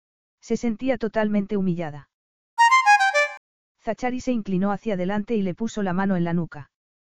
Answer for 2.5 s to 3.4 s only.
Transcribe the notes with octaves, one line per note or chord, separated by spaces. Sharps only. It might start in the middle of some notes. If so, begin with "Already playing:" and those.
A#5
C6
G#5
G5
D5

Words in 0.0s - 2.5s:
Se sentía totalmente humillada.